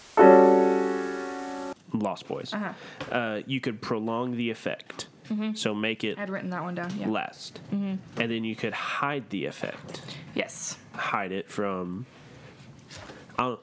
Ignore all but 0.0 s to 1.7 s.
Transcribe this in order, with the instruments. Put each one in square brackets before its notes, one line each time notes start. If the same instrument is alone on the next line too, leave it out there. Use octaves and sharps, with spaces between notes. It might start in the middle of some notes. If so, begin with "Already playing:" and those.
[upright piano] G3 C#4 F#4 A4